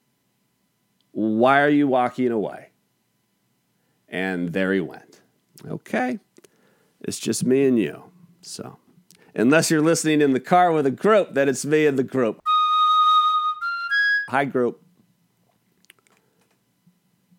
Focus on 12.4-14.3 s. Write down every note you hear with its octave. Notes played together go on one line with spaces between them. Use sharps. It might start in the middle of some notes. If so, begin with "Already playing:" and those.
D#6
F6
G#6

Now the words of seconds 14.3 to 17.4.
Hi, group.